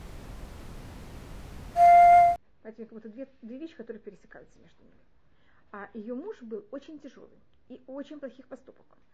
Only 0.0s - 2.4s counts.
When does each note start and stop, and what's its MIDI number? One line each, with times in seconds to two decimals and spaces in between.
1.77 2.26 77